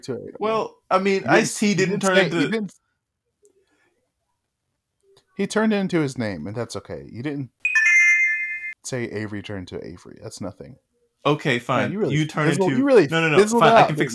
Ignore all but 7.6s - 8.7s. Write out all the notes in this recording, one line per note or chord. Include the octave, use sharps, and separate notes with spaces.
D#7
A6
C7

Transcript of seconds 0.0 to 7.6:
to well, I mean, You Ice T you didn't turn say- into. you didn't- he turned into his name, and that's okay. You didn't